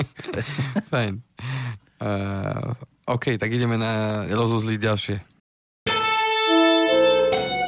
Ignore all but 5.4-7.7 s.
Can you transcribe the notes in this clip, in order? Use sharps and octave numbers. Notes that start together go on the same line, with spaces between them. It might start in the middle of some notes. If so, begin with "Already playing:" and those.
A4 A5
E4
B1 A#4 C5
C#2 F#3 B3 F#5